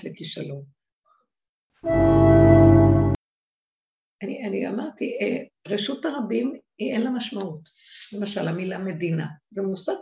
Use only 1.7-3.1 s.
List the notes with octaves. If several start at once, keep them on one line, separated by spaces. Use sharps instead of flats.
G1 C#3 E4 E5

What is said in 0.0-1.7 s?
לכישלון.